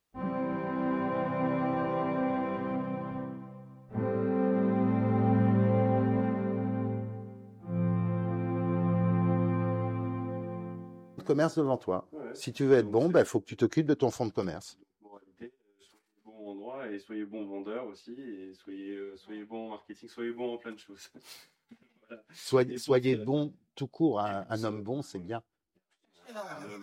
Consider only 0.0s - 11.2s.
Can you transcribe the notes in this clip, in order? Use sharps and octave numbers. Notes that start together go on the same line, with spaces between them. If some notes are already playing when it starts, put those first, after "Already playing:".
C3 E3 G3 C4
A2 G3 C4
A2 F3 C4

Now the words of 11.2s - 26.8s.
de commerce devant toi. Ouais. Si tu veux être bon, il bah, faut que tu t'occupes de ton fonds de commerce et soyez bon vendeur aussi et soyez, euh, soyez bon en marketing, soyez bon en plein de choses. Soyez, soyez bon tout court, un, homme bon, c'est bien.